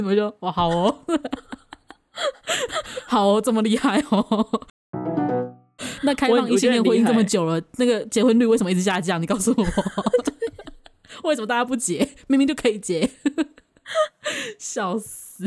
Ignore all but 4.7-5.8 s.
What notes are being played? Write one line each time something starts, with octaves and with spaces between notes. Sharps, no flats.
B1
E3 E4
B2 D3 F#3 D4
B2 B3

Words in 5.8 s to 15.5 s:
那开放异性恋婚姻这么久了，那个结婚率为什么一直下降？你告诉我，为什么大家不结？明明就可以结，笑死！